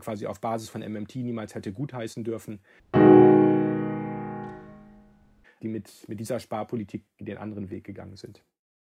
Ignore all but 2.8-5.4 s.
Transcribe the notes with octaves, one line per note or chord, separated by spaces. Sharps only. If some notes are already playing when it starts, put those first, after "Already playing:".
B2 D#3 G#3 F#4